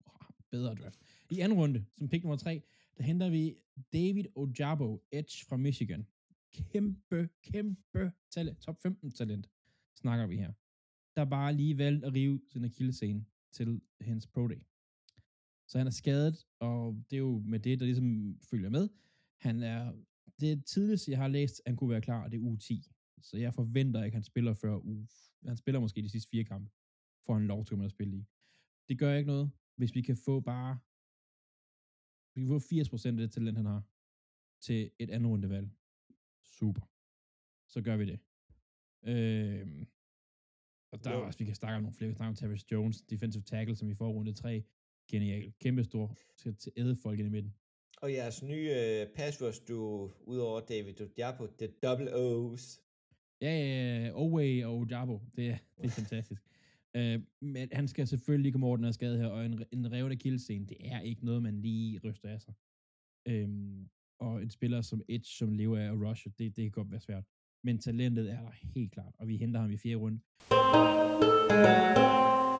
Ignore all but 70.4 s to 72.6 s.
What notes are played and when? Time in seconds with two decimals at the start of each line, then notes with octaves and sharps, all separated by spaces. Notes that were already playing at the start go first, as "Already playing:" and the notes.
70.51 C4
70.73 D#4
71.22 A4
71.50 G#3
71.64 F#3
71.96 C4